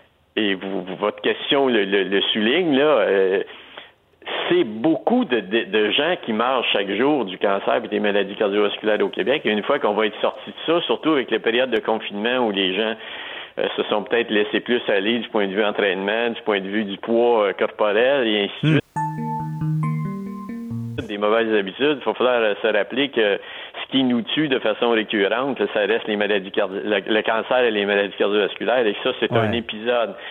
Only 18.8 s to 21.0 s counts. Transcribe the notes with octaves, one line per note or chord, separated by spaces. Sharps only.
D#3 A5
A#3
D#3
D#3
A#3 C6
G3
A#3
A#3
A#2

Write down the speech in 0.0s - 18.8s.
et vous, votre question le, souligne, là, euh, c'est beaucoup de, de, gens qui meurent chaque jour du cancer et des maladies cardiovasculaires au Québec. Et une fois qu'on va être sorti de ça, surtout avec les périodes de confinement où les gens euh, se sont peut-être laissés plus aller du point de vue entraînement, du point de vue du poids euh, corporel et ainsi de hmm.